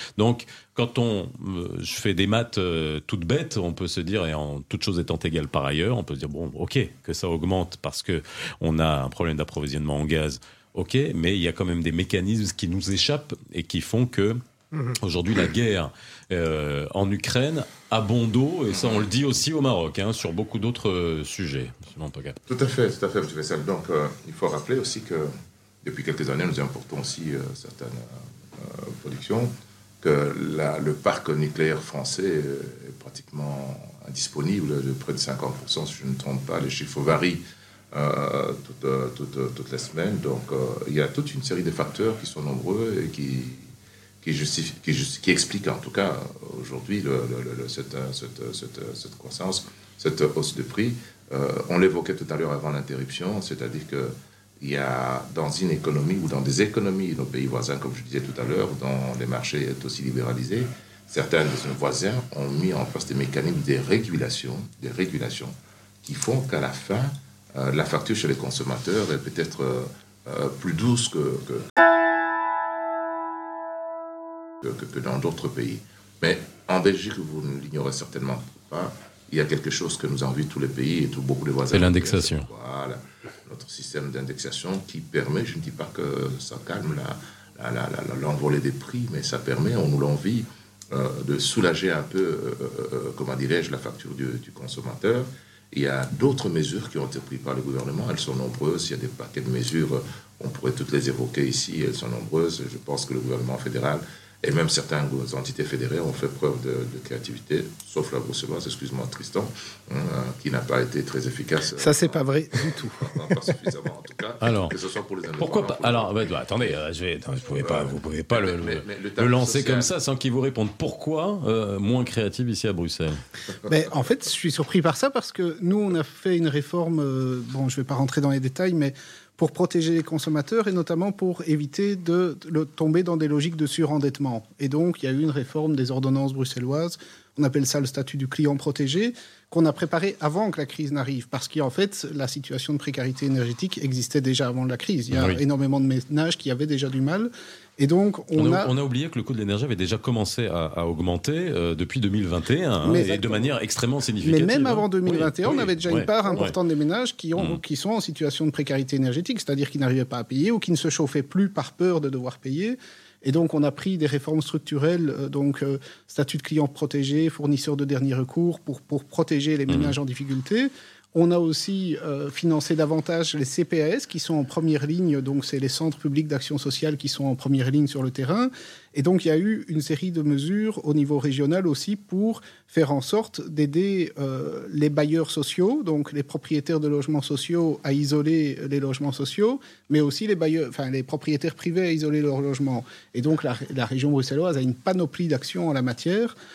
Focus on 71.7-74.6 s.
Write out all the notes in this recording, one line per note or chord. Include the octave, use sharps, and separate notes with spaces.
E4 F#5 G#5 A5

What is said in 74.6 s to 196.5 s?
que dans d'autres pays. Mais en Belgique, vous ne l'ignorez certainement pas, il y a quelque chose que nous envient tous les pays et tout, beaucoup de voisins. C'est l'indexation. Voilà, notre système d'indexation qui permet, je ne dis pas que ça calme l'envolée des prix, mais ça permet, on nous l'envie, euh, de soulager un peu, euh, euh, comment dirais-je, la facture du, du consommateur. Il y a d'autres mesures qui ont été prises par le gouvernement, elles sont nombreuses, il y a des paquets de mesures, on pourrait toutes les évoquer ici, elles sont nombreuses. Je pense que le gouvernement fédéral et même certaines entités fédérées ont fait preuve de, de créativité, sauf la bruxelloise, excuse-moi Tristan, hein, qui n'a pas été très efficace. Ça, c'est pas vrai du tout. Pas suffisamment en tout cas. Alors, que ce soit pour les. Pourquoi pas pour Alors, bah, attendez, euh, je vais, pouvez pas, vous pouvez pas le, Mais- le- mais le le tableau lancer social- comme ça sans qu'il vous réponde. Pourquoi euh, moins créatif ici à Bruxelles Mais en fait, je suis surpris par ça parce que nous, on a fait une réforme, euh, bon, je vais pas rentrer dans les détails, mais pour protéger les consommateurs et notamment pour éviter de, tomber dans des logiques de surendettement. Et donc, il y a eu une réforme des ordonnances bruxelloises, on appelle ça le statut du client protégé, qu'on a préparé avant que la crise n'arrive, parce qu'en fait, la situation de précarité énergétique existait déjà avant la crise. Il y a Oui. énormément de ménages qui avaient déjà du mal. Et donc, on, on a, a... on a oublié que le coût de l'énergie avait déjà commencé à, à augmenter euh, depuis 2021 hein, Mais et de manière extrêmement Mais significative. même hein. avant 2021, Oui, on avait déjà une part importante des ménages qui, ont, Mhm. qui sont en situation de précarité énergétique, c'est-à-dire qui n'arrivaient pas à payer ou qui ne se chauffaient plus par peur de devoir payer. Et donc, on a pris des réformes structurelles, euh, donc euh, statut de client protégé, fournisseur de dernier recours, pour, pour protéger les ménages en difficulté. On a aussi euh, financé davantage les CPAS qui sont en première ligne, donc c'est les centres publics d'action sociale qui sont en première ligne sur le terrain. Et donc il y a eu une série de mesures au niveau régional aussi pour faire en sorte d'aider euh, les bailleurs sociaux, donc les propriétaires de logements sociaux à isoler les logements sociaux, mais aussi les bailleurs, enfin les propriétaires privés à isoler leurs logements. Et donc la, région bruxelloise a une panoplie d'actions en la matière.